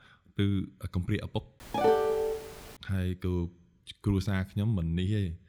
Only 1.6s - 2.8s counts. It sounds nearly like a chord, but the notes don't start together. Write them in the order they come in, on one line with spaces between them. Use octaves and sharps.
G#5 D5 F#5 A4 G4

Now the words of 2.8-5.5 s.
ហើយគឺគ្រួសារខ្ញុំមិននេះទេ